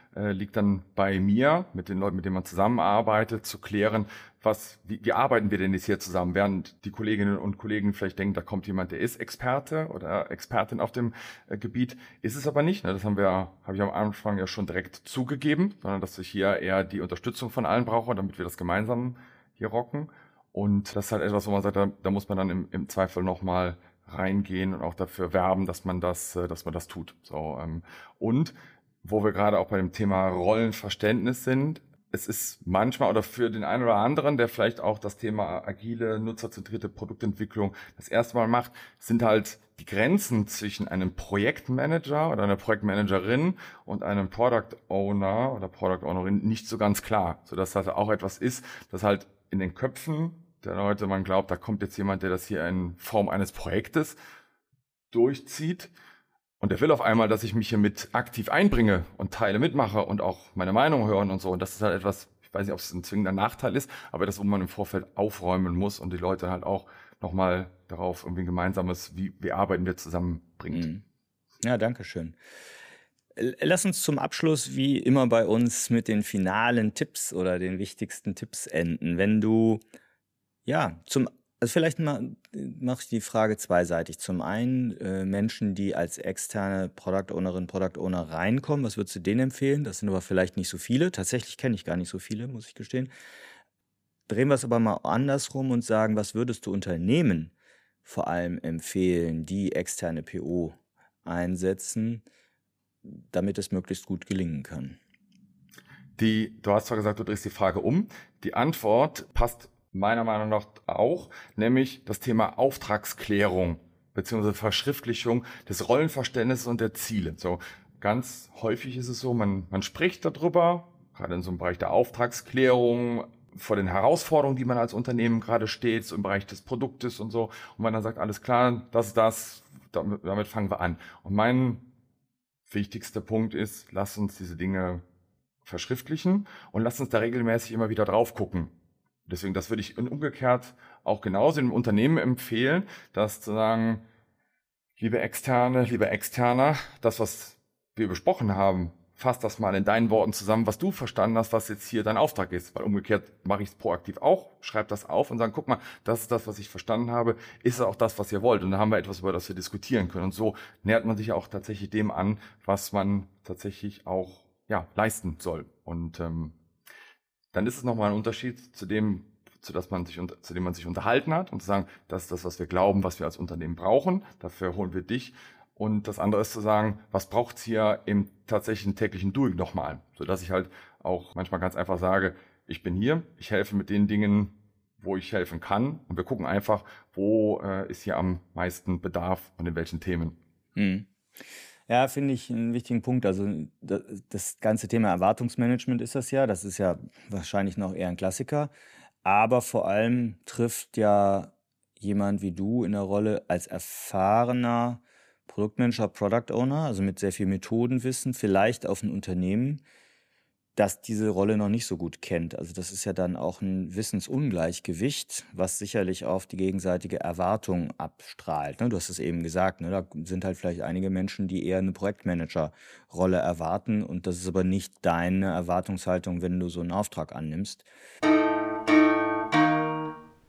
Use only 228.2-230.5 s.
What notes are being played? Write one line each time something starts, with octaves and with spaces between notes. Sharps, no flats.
A2 A3 D#4
A2 A3 D#4
D#3 A#3 D#4